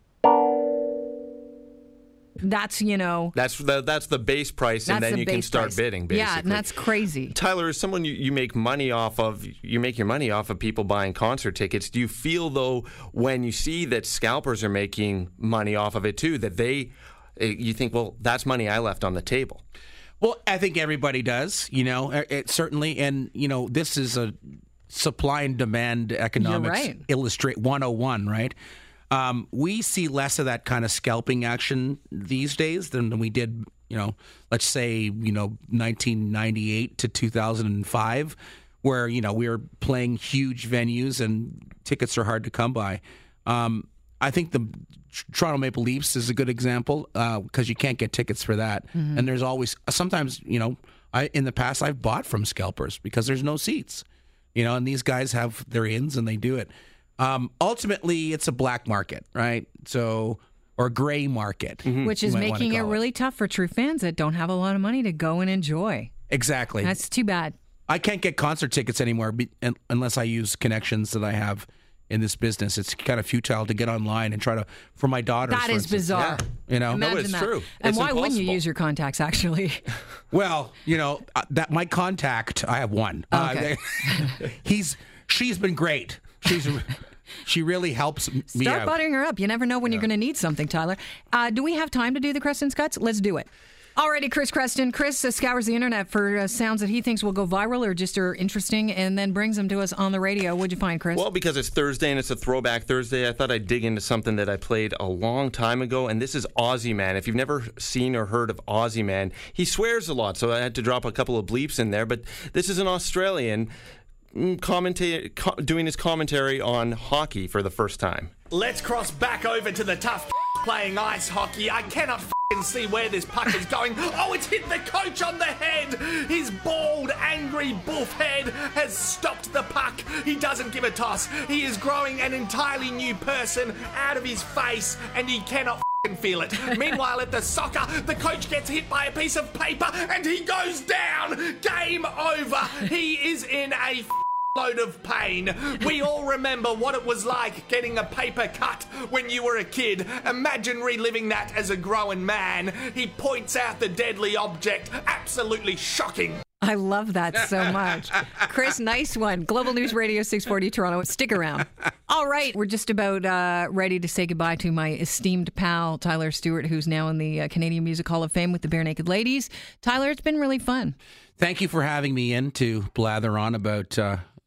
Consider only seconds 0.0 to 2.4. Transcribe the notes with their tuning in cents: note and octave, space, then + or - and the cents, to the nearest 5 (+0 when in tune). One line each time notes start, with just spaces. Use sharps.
B3 +0 D4 -20 A#4 +0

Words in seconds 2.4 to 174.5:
That's you know, That's the that's the base price, that's and then the you can start price. bidding. Basically. Yeah, and that's crazy. Tyler, as someone you, you make money off of, you make your money off of people buying concert tickets. Do you feel though, when you see that scalpers are making money off of it too, that they, eh, you think, well, that's money I left on the table. Well, I think everybody does, you know, it, it certainly. And, you know, this is a supply and demand economics right. illustrate 101, right? Um, we see less of that kind of scalping action these days than we did, you know, let's say, you know, 1998 to 2005, where, you know, we were playing huge venues and tickets are hard to come by. Um, I think the Toronto Maple Leafs is a good example because you can't get tickets for that, and there's always sometimes you know I in the past I've bought from scalpers because there's no seats, you know, and these guys have their ins and they do it. Um, ultimately, it's a black market, right? So or gray market, Which is you might wanna making it call really tough for true fans that don't have a lot of money to go and enjoy. exactly. That's too bad. I can't get concert tickets anymore be, un, unless I use connections that I have in this business. It's kind of futile to get online and try to for my daughter. That is bizarre. You know, Imagine it's that. true. And It's why wouldn't you use your contacts? Actually, Well, you know uh, that my contact. I have one. Okay. Uh, he's she's been great. She's she really helps me start out. buttering her up. You never know when you're going to need something, Tyler. Uh, do we have time to do the Creston's cuts? Let's do it. Alrighty, Chris Creston. Chris uh, scours the internet for uh, sounds that he thinks will go viral or just are interesting, and then brings them to us on the radio. What'd you find, Chris? Well, because it's Thursday and it's a throwback Thursday, I thought I'd dig into something that I played a long time ago, and this is Aussie Man. If you've never seen or heard of Aussie Man, he swears a lot, so I had to drop a couple of bleeps in there. But this is an Australian mm, commentate, co- doing his commentary on hockey for the first time. Let's cross back over to the tough playing ice hockey. I cannot fing see where this puck is going. Oh, it's hit the coach on the head. His bald, angry buff head has stopped the puck. He doesn't give a toss. He is growing an entirely new person out of his face, and he cannot fing feel it. Meanwhile, at the soccer, the coach gets hit by a piece of paper and he goes down. Game over. He is in a load of pain. We all remember what it was like getting a paper cut when you were a kid. Imagine reliving that as a grown man. He points out the deadly object. Absolutely shocking. I love that so much. Chris, nice one. Global News Radio 640 Toronto. Stick around. All right. We're just about uh, ready to say goodbye to my esteemed pal, Tyler Stewart, who's now in the uh, Canadian Music Hall of Fame with the Barenaked Ladies. Tyler, it's been really fun. Thank you for having me in to blather on about uh,